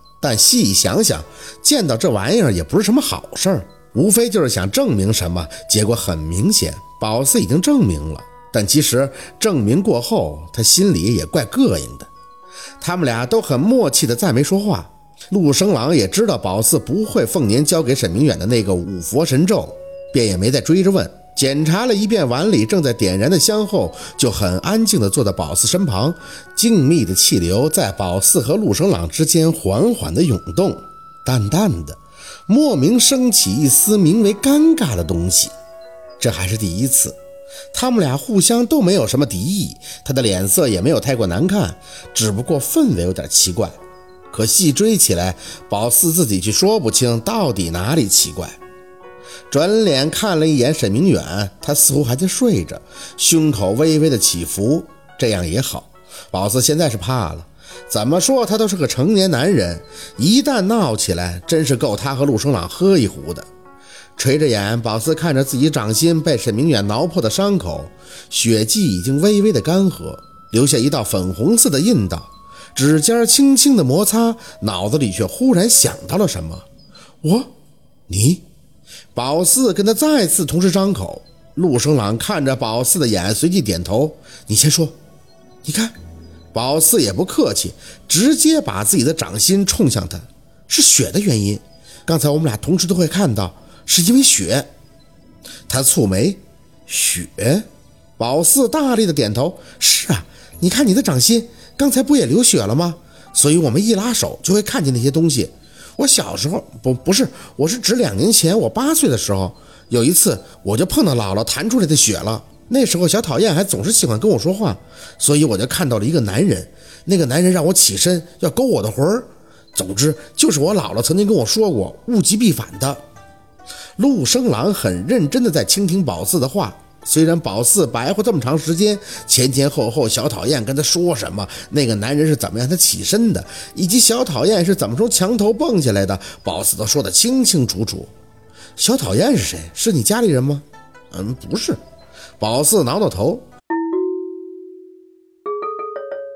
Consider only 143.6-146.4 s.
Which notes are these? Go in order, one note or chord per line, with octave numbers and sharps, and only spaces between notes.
E4
F#4
G#4
A4
A4
C#5
C#5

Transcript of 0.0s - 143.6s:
但细想想，见到这玩意儿也不是什么好事儿，无非就是想证明什么。结果很明显，宝四已经证明了，但其实证明过后，他心里也怪膈应的。他们俩都很默契的再没说话。陆生郎也知道宝四不会凤年交给沈明远的那个五佛神咒，便也没再追着问。检查了一遍碗里正在点燃的香后，就很安静地坐在宝四身旁。静谧的气流在宝四和陆生朗之间缓缓地涌动，淡淡的，莫名升起一丝名为尴尬的东西。这还是第一次。他们俩互相都没有什么敌意，他的脸色也没有太过难看，只不过氛围有点奇怪。可细追起来，宝四自己却说不清到底哪里奇怪。转脸看了一眼沈明远，他似乎还在睡着，胸口微微的起伏。这样也好，宝四现在是怕了。怎么说他都是个成年男人，一旦闹起来，真是够他和陆生朗喝一壶的。垂着眼，宝四看着自己掌心被沈明远挠破的伤口，血迹已经微微的干涸，留下一道粉红色的印道。指尖轻轻的摩擦，脑子里却忽然想到了什么。我，你，宝四跟他再次同时张口。陆生朗看着宝四的眼，随即点头。你先说。你看，宝四也不客气，直接把自己的掌心冲向他。是血的原因。刚才我们俩同时都会看到。是因为血，他蹙眉，血。宝四大力的点头，是啊，你看你的掌心，刚才不也流血了吗？所以我们一拉手就会看见那些东西。我小时候不不是，我是指两年前我八岁的时候，有一次我就碰到姥姥弹出来的血了。那时候小讨厌还总是喜欢跟我说话，所以我就看到了一个男人，那个男人让我起身要勾我的魂儿。总之就是我姥姥曾经跟我说过，物极必反的。陆生郎很认真地在倾听宝四的话，虽然宝四白活这么长时间，前前后后小讨厌跟他说什么，那个男人是怎么让他起身的，以及小讨厌是怎么从墙头蹦下来的，宝四都说得清清楚楚。小讨厌是谁？是你家里人吗？嗯，不是。宝四挠挠头，